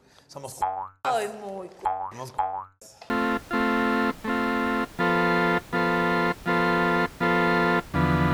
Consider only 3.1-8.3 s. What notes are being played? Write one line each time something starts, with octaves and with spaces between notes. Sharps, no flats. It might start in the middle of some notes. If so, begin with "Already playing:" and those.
Already playing: A3 C4 F4
A3 C4 F4
A3 C4 F4
F3 B3 F4 A4 C5
F3 B3 F4 A4 C5
F3 B3 F4 A4 C5
F3 B3 F4 A4 C5
E2 D3 F3 B3